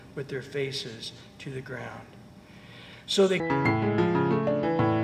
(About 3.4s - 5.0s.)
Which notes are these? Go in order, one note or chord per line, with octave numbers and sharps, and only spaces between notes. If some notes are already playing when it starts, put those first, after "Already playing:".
Already playing: E3 B6
C#3
A2 C7
G#3
F3
C#3
A3
D4
E3
A2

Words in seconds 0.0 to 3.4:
with their faces to the ground. So they